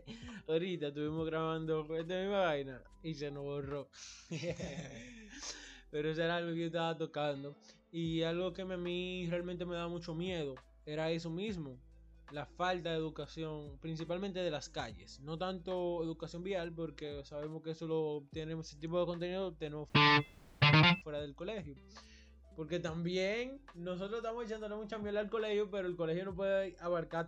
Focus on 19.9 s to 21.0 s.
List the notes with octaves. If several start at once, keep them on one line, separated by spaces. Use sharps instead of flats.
D3
D3
D#3
F3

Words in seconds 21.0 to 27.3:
fuera del colegio. Porque también nosotros estamos echándole mucha miel al colegio, pero el colegio no puede abarcar